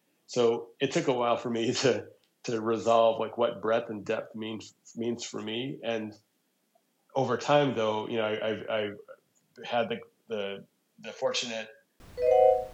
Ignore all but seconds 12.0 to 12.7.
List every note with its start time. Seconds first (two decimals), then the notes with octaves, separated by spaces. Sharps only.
12.17 B4
12.22 D#5
12.27 C5
12.31 F#5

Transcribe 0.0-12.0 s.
So it took a while for me to to resolve like what breadth and depth means means for me. And over time, though, you know, I, I've, I've had the the, the fortunate